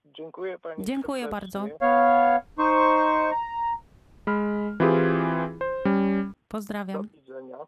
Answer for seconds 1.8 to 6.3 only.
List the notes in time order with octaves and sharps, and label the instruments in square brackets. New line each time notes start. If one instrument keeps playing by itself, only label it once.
[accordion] B3 C#5 F5
D#4 C5 C#6
A#5
[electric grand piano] G#3 B5 F6
E3 C4 E4 F4 G4 G#4
C5
G3 C#4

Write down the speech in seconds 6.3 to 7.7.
Pozdrawiam. Do widzenia.